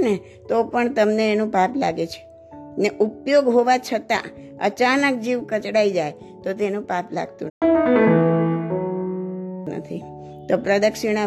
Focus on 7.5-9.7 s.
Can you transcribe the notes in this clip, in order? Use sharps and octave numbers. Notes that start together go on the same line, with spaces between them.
E4
D#4
B3
A3
E3
F#3